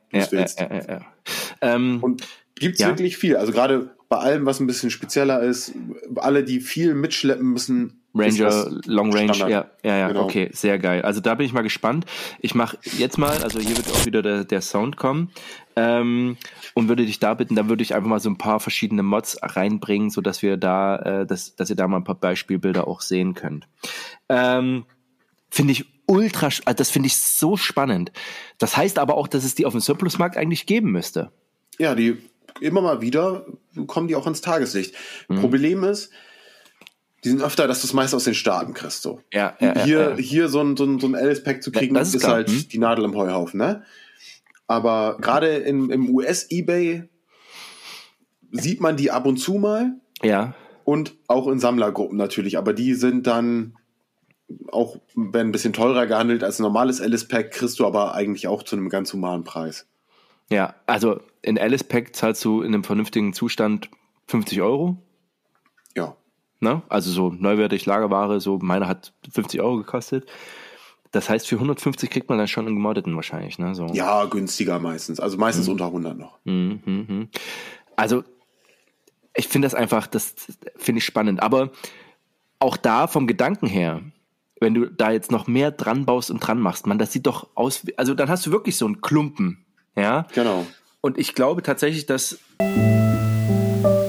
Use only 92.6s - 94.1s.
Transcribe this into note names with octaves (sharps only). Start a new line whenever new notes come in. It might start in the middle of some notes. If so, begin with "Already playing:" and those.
Already playing: G3 E5
A2
A2
G3
G3 D5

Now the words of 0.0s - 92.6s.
du es willst. Ähm, und gibt's wirklich viel. Also gerade bei allem, was ein bisschen spezieller ist, alle, die viel mitschleppen müssen, Ranger, Long Range, Standard. ja, ja, ja, genau. okay, sehr geil. Also da bin ich mal gespannt. Ich mache jetzt mal, also hier wird auch wieder der, der Sound kommen ähm, und würde dich da bitten, da würde ich einfach mal so ein paar verschiedene Mods reinbringen, so dass wir da, äh, dass, dass ihr da mal ein paar Beispielbilder auch sehen könnt. Ähm, finde ich ultra, also das finde ich so spannend. Das heißt aber auch, dass es die auf dem Surplus-Markt eigentlich geben müsste. Ja, die immer mal wieder kommen die auch ins Tageslicht. Mhm. Problem ist, die sind öfter, dass du es meist aus den Staaten kriegst. So. Ja, ja, hier, ja, ja. hier so ein, so ein, so ein Alice-Pack zu kriegen, ist, ist halt hm? die Nadel im Heuhaufen. Ne? Aber gerade im, im US-Ebay sieht man die ab und zu mal. Ja. Und auch in Sammlergruppen natürlich. Aber die sind dann auch, werden ein bisschen teurer gehandelt als ein normales Alice-Pack, kriegst du aber eigentlich auch zu einem ganz humanen Preis. Ja, also in Alice-Pack zahlst du in einem vernünftigen Zustand 50 Euro. Ja. Ne? Also so neuwertig Lagerware, so meine hat 50 Euro gekostet. Das heißt, für 150 kriegt man dann schon einen gemoddeten wahrscheinlich, ne? So. Ja, günstiger meistens. Also meistens mhm. unter 100 noch. Mhm, mhm. Also, ich finde das einfach, das finde ich spannend. Aber auch da vom Gedanken her, wenn du da jetzt noch mehr dran baust und dran machst, man, das sieht doch aus, also dann hast du wirklich so einen Klumpen, ja? Genau. Und ich glaube tatsächlich, dass